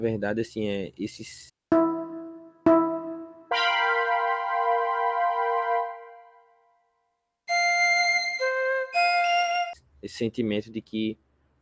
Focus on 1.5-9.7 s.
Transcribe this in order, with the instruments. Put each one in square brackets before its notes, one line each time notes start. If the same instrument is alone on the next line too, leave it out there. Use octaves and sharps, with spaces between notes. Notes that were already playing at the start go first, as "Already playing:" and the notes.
[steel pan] E4
E4
[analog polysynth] A#4 F5 G5 B5 C6
[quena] F5 [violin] C7
[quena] C5
[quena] F5 [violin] D#7
[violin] F7